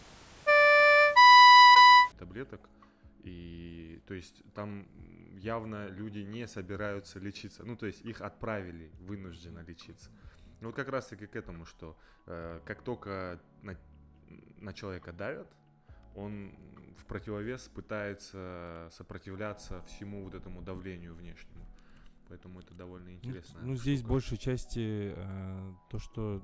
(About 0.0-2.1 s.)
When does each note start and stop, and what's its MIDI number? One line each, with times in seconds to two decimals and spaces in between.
0.48 1.09 74
1.16 1.71 83
1.76 2.01 83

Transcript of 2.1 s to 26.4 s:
таблеток, и то есть там явно люди не собираются лечиться. Ну, то есть их отправили вынужденно лечиться. Ну, вот как раз таки к этому, что э, как только на, на человека давят, он в противовес пытается сопротивляться всему вот этому давлению внешнему. Поэтому это довольно Ну, интересно. Ну, здесь большей части э, то, что,